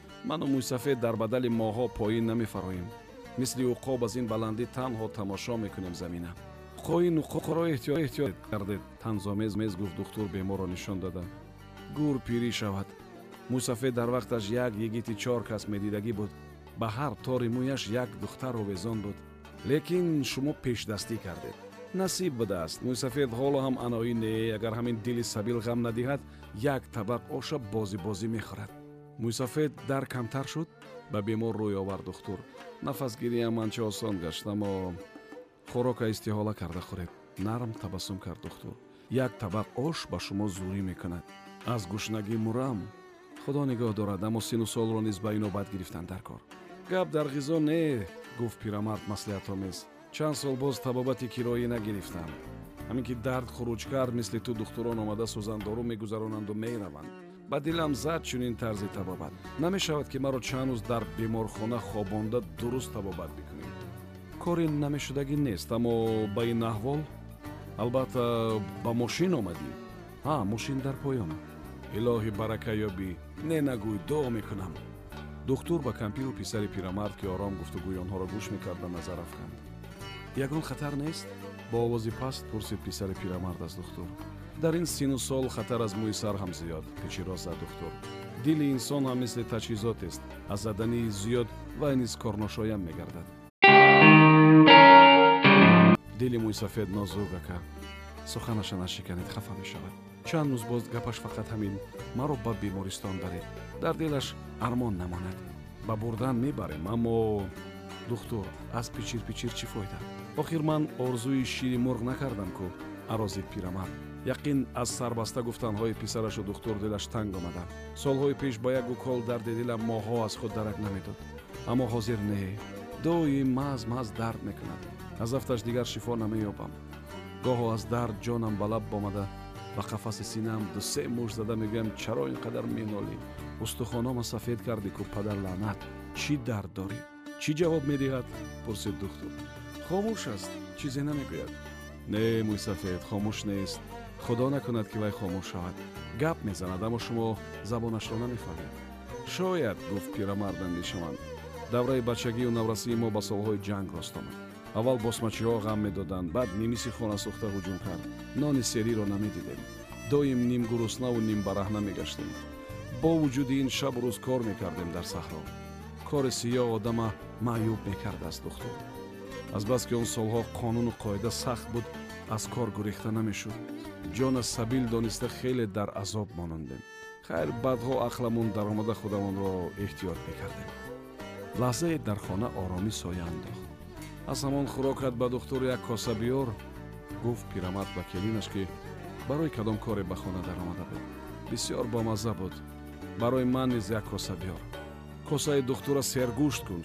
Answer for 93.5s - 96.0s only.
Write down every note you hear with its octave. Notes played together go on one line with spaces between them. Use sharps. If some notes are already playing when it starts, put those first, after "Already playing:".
C#2 G4
D#3
C#4 A#4
C#3 G3
G#2 F3